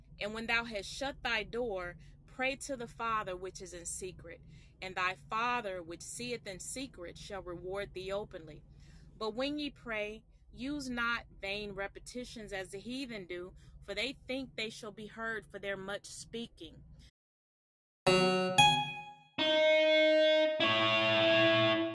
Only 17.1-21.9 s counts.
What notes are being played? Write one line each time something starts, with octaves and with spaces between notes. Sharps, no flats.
F#3
G#5
D#4
E4 C#5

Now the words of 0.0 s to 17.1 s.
and when thou hast shut thy door, pray to the Father which is in secret, and thy Father which seeth in secret shall reward thee openly. But when ye pray, use not vain repetitions as the heathen do, for they think they shall be heard for their much speaking.